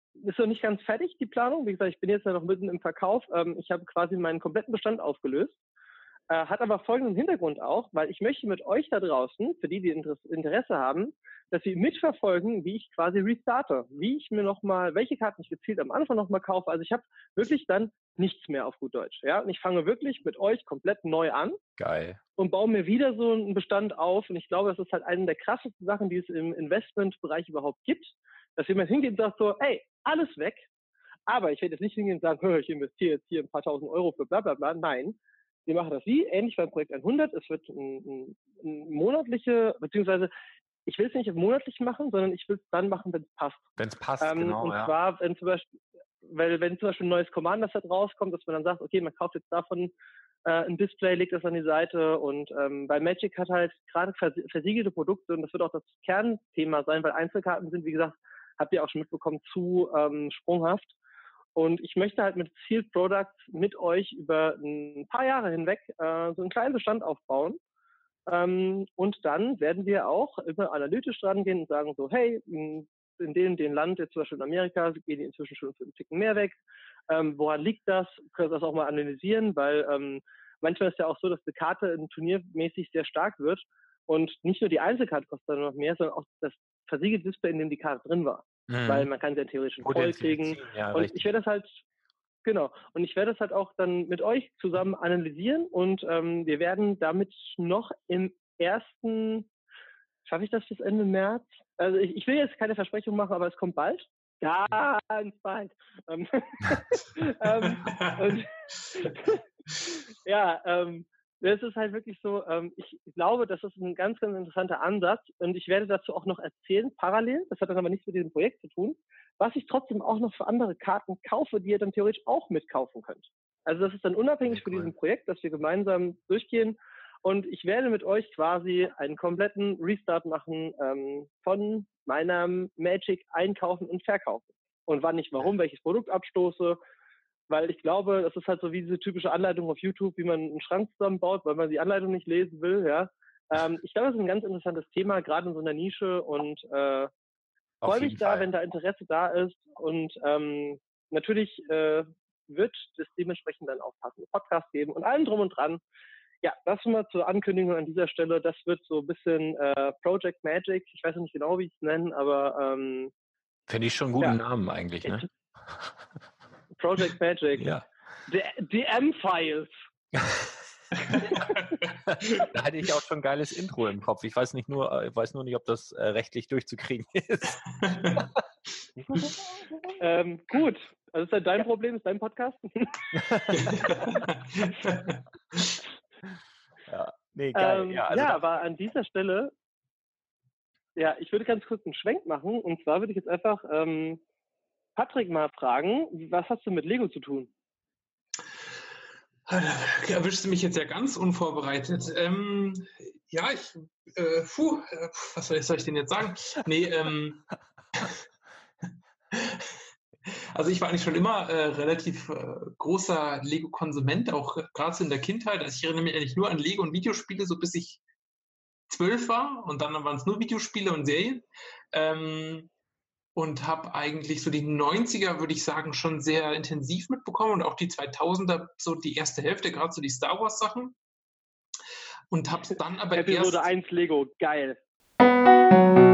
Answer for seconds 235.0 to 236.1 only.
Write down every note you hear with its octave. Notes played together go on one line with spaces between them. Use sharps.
B3
F#4
F#3
B2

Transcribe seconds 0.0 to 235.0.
ist noch nicht ganz fertig, die Planung. Wie gesagt, ich bin jetzt ja noch mitten im Verkauf. Ähm, ich habe quasi meinen kompletten Bestand aufgelöst. Äh, hat aber folgenden Hintergrund auch, weil ich möchte mit euch da draußen, für die, die Interesse, Interesse haben, dass sie mitverfolgen, wie ich quasi restarte, wie ich mir nochmal, welche Karten ich gezielt am Anfang nochmal kaufe. Also ich habe wirklich dann nichts mehr auf gut Deutsch. Ja, und ich fange wirklich mit euch komplett neu an Geil. und baue mir wieder so einen Bestand auf. Und ich glaube, das ist halt eine der krassesten Sachen, die es im Investmentbereich überhaupt gibt, dass jemand hingeht und sagt so, ey, alles weg. Aber ich werde jetzt nicht hingehen und sagen, hör, ich investiere jetzt hier ein paar tausend Euro für bla bla bla. Nein, wir machen das wie, ähnlich beim Projekt 100. Es wird ein, ein, ein monatliche, beziehungsweise ich will es nicht monatlich machen, sondern ich will es dann machen, wenn es passt. Wenn es passt, Ähm, genau. und ja. zwar, wenn zum Beispiel, weil wenn zum Beispiel ein neues Commander-Set rauskommt, dass man dann sagt, okay, man kauft jetzt davon äh, ein Display, legt das an die Seite und ähm, bei Magic hat halt gerade vers versiegelte Produkte und das wird auch das Kernthema sein, weil Einzelkarten sind, wie gesagt, habt ihr auch schon mitbekommen, zu ähm, sprunghaft. Und ich möchte halt mit Sealed Products mit euch über ein paar Jahre hinweg äh, so einen kleinen Bestand aufbauen. Ähm, und dann werden wir auch immer analytisch dran gehen und sagen so, hey, in in dem, dem Land, jetzt zum Beispiel in Amerika, gehen die inzwischen schon für einen Ticken mehr weg. Ähm, woran liegt das? Können wir das auch mal analysieren, weil ähm, manchmal ist ja auch so, dass eine Karte in turniermäßig sehr stark wird und nicht nur die Einzelkarte kostet dann noch mehr, sondern auch das versiegelte Display, in dem die Karte drin war. Mhm. Weil man kann sie ja theoretisch voll kriegen. Ja, Und richtig. ich werde das halt, genau, und ich werde das halt auch dann mit euch zusammen analysieren und ähm, wir werden damit noch im ersten, schaffe ich das bis Ende März? Also ich, ich will jetzt keine Versprechung machen, aber es kommt bald. Ganz bald. Ähm, ähm, und, ja, ähm, es ist halt wirklich so, ähm, ich glaube, das ist ein ganz, ganz interessanter Ansatz und ich werde dazu auch noch erzählen, parallel, das hat dann aber nichts mit diesem Projekt zu tun, was ich trotzdem auch noch für andere Karten kaufe, die ihr dann theoretisch auch mitkaufen könnt. Also das ist dann unabhängig Sehr von diesem Projekt, dass wir gemeinsam durchgehen. Und ich werde mit euch quasi einen kompletten Restart machen ähm, von meinem Magic einkaufen und verkaufen. Und wann ich warum, welches Produkt abstoße, weil ich glaube, das ist halt so wie diese typische Anleitung auf YouTube, wie man einen Schrank zusammenbaut, weil man die Anleitung nicht lesen will, ja. Ähm, ich glaube, das ist ein ganz interessantes Thema, gerade in so einer Nische und äh, freue mich da, Fall. wenn da Interesse da ist und ähm, natürlich äh, wird es dementsprechend dann auch passende Podcasts geben und allem drum und dran. Ja, das mal zur Ankündigung an dieser Stelle. Das wird so ein bisschen äh, Project Magic. Ich weiß noch nicht genau, wie ich es nenne, aber ähm, Finde ich schon einen guten Ja. Namen eigentlich, ne? Project Magic. Ja. DM-Files. da hatte ich auch schon ein geiles Intro im Kopf. Ich weiß nicht nur, äh, ich weiß nur nicht, ob das äh, rechtlich durchzukriegen ist. ähm, gut, also ist ja dein Problem, ist dein Podcast. ja. Nee, geil. Ähm, ja, ja, also da- aber an dieser Stelle, ja, ich würde ganz kurz einen Schwenk machen. Und zwar würde ich jetzt einfach ähm, Patrick mal fragen, was hast du mit Lego zu tun? Erwischst du mich jetzt ja ganz unvorbereitet. Ähm, ja, ich, äh, puh, äh, was soll ich, soll ich denn jetzt sagen? Nee, ähm, also ich war eigentlich schon immer äh, relativ äh, großer Lego-Konsument, auch gerade in der Kindheit. Also ich erinnere mich eigentlich nur an Lego und Videospiele, so bis ich zwölf war und dann waren es nur Videospiele und Serien. Ähm, und habe eigentlich so die 90er, würde ich sagen, schon sehr intensiv mitbekommen und auch die 2000er, so die erste Hälfte, gerade so die Star Wars Sachen. Und habe dann aber Episode erst, 1 Lego, geil.